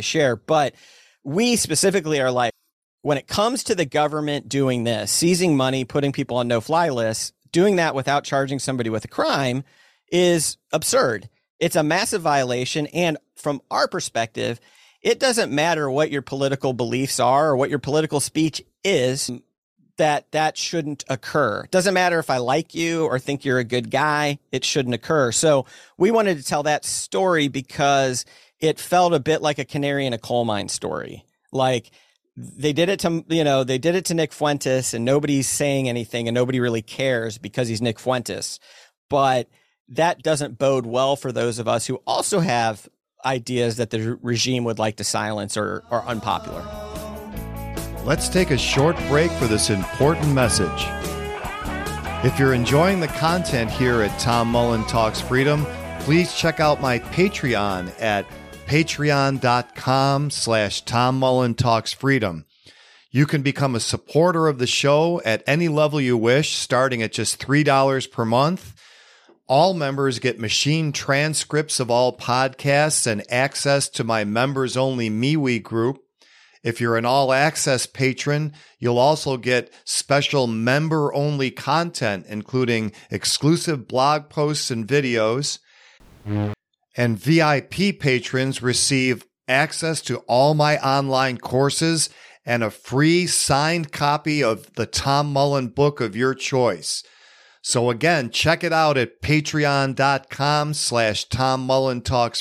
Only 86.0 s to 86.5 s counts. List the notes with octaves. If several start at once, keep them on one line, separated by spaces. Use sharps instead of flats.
G#2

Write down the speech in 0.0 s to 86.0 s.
to share. But we specifically are like, when it comes to the government doing this, seizing money, putting people on no fly lists, doing that without charging somebody with a crime is absurd. It's a massive violation. And from our perspective, it doesn't matter what your political beliefs are or what your political speech is that that shouldn't occur. Doesn't matter if I like you or think you're a good guy, it shouldn't occur. So we wanted to tell that story because it felt a bit like a canary in a coal mine story. Like they did it to, you know, they did it to Nick Fuentes and nobody's saying anything and nobody really cares because he's Nick Fuentes. But that doesn't bode well for those of us who also have ideas that the regime would like to silence or are unpopular. Let's take a short break for this important message. If you're enjoying the content here at Tom Mullen Talks Freedom, please check out my Patreon at patreon.com slash Tom Mullen Talks Freedom. You can become a supporter of the show at any level you wish, starting at just $3 per month. All members get machine transcripts of all podcasts and access to my members only MeWe group. If you're an all access patron, you'll also get special member only content, including exclusive blog posts and videos.